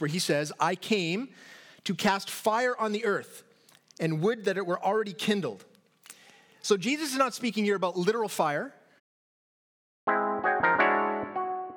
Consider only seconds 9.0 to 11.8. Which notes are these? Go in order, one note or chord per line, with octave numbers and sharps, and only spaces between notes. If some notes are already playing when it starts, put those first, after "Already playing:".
G#3 C4 E4
F#4 G#4 C#5 D#5 F#5 G5
F3 D#4 A#4 F5
G#3 D4 E4 F#4 C#5 D5
F#4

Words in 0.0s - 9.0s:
where he says, I came to cast fire on the earth and would that it were already kindled. So Jesus is not speaking here about literal fire.